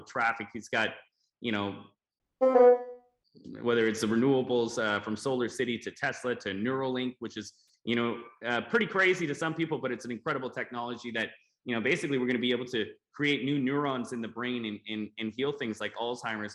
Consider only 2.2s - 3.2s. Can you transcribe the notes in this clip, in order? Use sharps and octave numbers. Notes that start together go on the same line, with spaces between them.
C4
B3